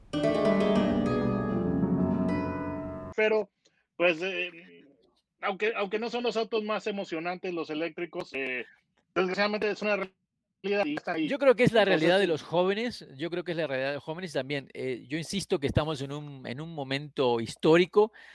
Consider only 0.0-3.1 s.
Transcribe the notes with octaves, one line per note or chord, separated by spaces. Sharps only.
D#3 D4
A3
D#3
G#3
G3 A3
G#3 A#3
B1 D4
B1
B2 G#4
G3
A3
F2
C#3
F#3
F#2
F#2
D3 B4